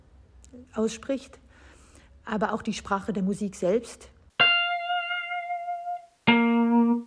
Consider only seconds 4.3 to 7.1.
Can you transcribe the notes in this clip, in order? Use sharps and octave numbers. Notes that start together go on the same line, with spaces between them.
F5
A#3